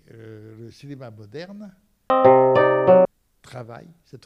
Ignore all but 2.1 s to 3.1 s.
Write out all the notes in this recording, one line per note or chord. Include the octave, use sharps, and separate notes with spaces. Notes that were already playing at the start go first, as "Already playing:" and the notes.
Already playing: C4 D#5
C3
D#4 D5
F#3